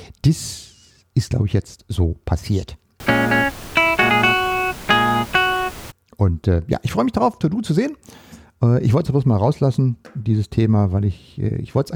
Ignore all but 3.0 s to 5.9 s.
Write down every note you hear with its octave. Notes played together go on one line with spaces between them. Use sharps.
A#2 G#3 C#4
C#4
E4
A#2 G#3 F#4
G#4
F#4
A#2 G#3 G#4
F#4